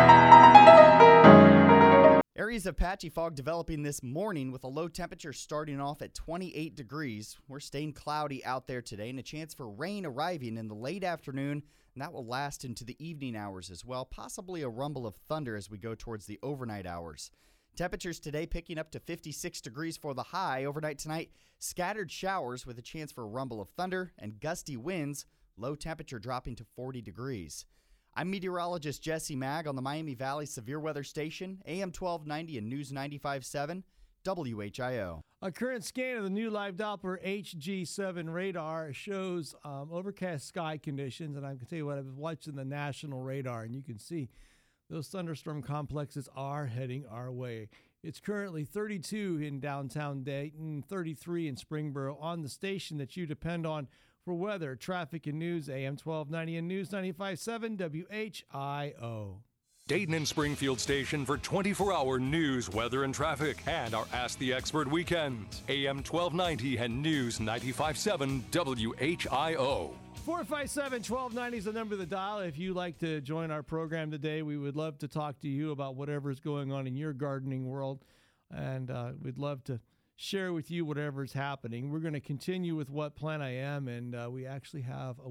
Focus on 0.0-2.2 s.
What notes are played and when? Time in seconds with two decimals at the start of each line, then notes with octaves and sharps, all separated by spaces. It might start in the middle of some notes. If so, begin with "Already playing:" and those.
Already playing: E2 B2 E5
0.09 A#5
0.32 A#5
0.43 A#5
0.55 G#5
0.67 E5
0.77 D#5
1.00 A#4
1.24 F#2 D#3 G#3 C#4 G#4
1.69 A#4
1.81 A#4
1.91 C#5
2.04 D#5